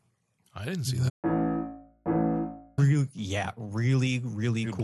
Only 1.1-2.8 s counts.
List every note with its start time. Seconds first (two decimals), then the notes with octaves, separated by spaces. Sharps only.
1.24 A1 A2 E3 C#4
2.06 A1 A2 E3 C#4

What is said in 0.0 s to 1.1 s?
I didn't see that.